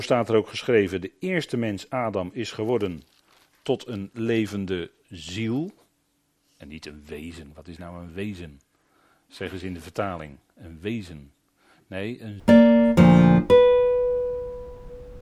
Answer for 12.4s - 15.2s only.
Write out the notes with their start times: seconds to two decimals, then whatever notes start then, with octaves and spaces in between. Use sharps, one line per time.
12.48 A#3 D5
12.97 D2 A#2 F3
13.50 B4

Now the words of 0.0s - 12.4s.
staat er ook geschreven: de eerste mens, Adam, is geworden tot een levende ziel. En niet een wezen. Wat is nou een wezen? Zeggen ze in de vertaling. Een wezen. Nee, een